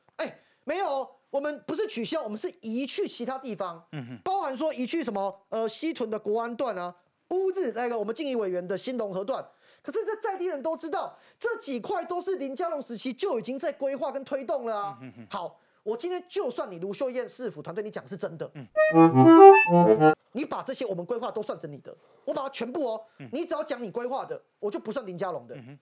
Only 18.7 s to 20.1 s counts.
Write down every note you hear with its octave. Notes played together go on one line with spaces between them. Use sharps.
D#5
E3
C3
E4
G4
A5
F3
A2
D#3